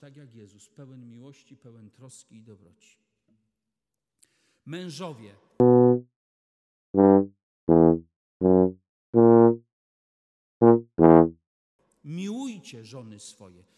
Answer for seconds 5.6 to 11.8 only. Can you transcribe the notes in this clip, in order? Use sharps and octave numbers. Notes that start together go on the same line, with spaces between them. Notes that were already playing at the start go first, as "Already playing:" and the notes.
Already playing: B2
G2
E2
F#2
A#2
A#2
E2